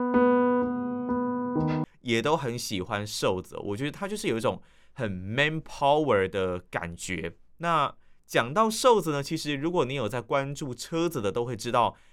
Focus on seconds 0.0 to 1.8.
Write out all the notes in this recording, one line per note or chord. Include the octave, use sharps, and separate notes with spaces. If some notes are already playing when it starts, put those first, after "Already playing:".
Already playing: B3
B3
B3
B3
D#3